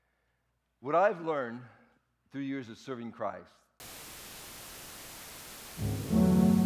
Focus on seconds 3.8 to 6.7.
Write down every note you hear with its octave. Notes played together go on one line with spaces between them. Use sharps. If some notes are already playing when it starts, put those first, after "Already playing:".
G#1 C#2
G1 E2 F#3 A3